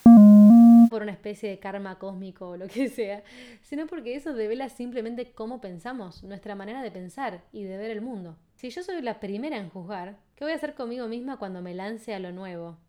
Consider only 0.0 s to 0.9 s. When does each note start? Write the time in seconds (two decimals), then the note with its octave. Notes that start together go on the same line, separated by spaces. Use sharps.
0.06 A#3
0.17 G#3
0.50 A#3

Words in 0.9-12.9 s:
por una especie de karma cósmico o lo que sea, sino porque eso devela simplemente cómo pensamos, nuestra manera de pensar y de ver el mundo. Si yo soy la primera en juzgar, ¿qué voy a hacer conmigo misma cuando me lance a lo nuevo?